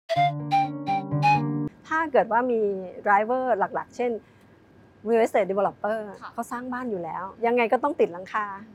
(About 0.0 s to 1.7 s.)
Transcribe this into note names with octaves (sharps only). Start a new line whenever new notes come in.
E5
D3 F5
A#3
G5
C#4
G3 G5
D3
G#5
A#3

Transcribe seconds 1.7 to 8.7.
ถ้าเกิดว่ามี driver หลักๆ เช่น real estate developer ค่ะเขาสร้างบ้านอยู่แล้ว ยังไงก็ต้องติดหลังคา